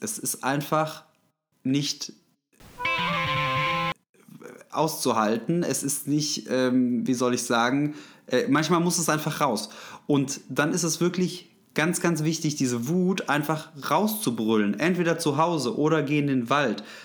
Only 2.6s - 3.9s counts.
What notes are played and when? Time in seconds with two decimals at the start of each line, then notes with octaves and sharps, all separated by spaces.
2.79 B4
2.85 E4 C5
2.96 F3 B4
3.08 D5
3.13 E3 C5
3.26 D3 C5
3.37 D3
3.46 C3
3.57 D3
3.67 E3